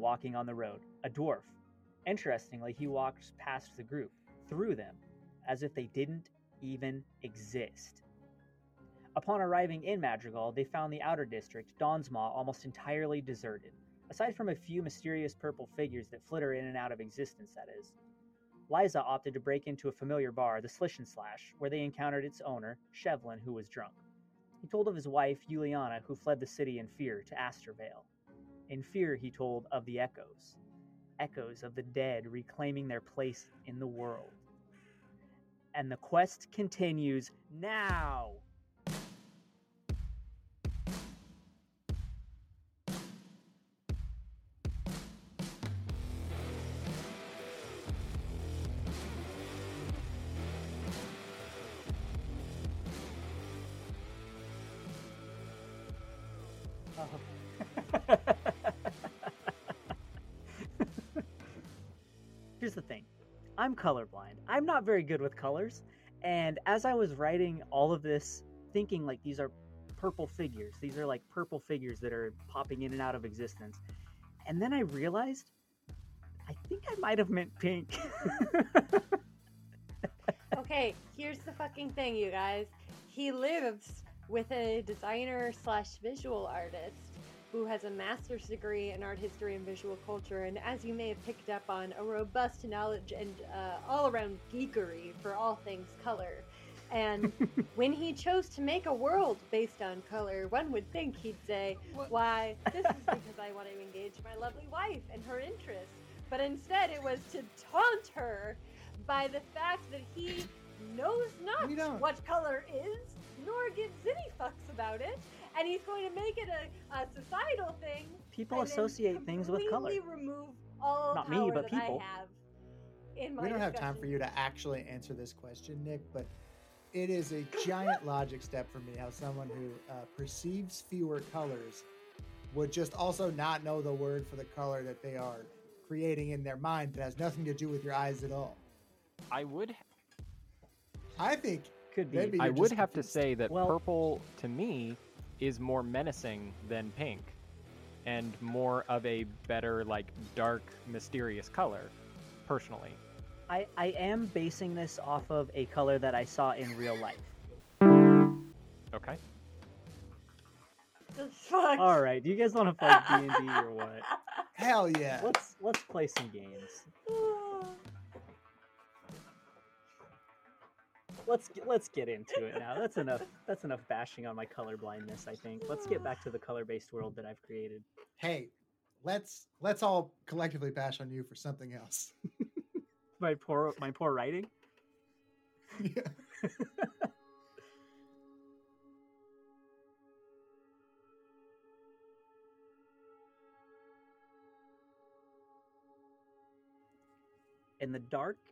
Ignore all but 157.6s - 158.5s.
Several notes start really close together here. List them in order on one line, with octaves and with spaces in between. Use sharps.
G3 E4 D3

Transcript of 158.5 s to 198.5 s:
Okay. The fuck? All right, do you guys want to play D and D or what? Hell yeah. Let's let's play some games. Let's get- let's get into it now. That's enough. That's enough bashing on my color blindness. I think. Let's get back to the color-based world that I've created. Hey, let's let's all collectively bash on you for something else. My poor my poor writing. Yeah. In the dark